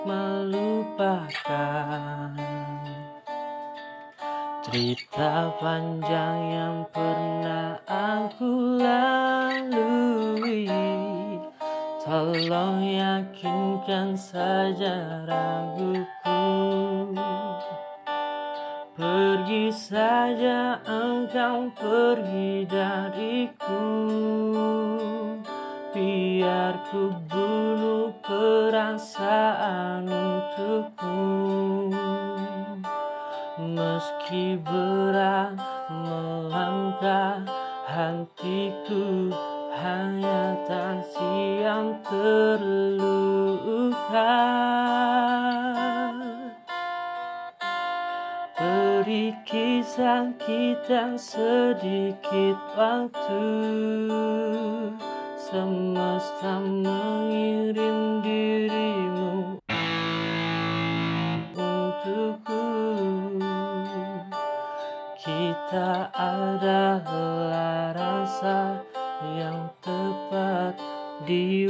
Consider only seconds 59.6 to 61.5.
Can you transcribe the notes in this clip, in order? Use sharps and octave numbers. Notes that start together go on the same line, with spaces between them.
A2 E3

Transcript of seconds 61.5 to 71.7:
untukku. Kita adalah rasa yang tepat di